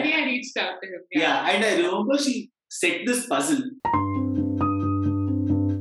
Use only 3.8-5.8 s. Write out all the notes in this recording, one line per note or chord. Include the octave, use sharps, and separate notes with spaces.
A#5
G2 C6
C4
G2
G2 D#6
G2
G2
C4
G2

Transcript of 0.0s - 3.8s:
think I reached out to him. Yeah. yeah, and I remember she set this puzzle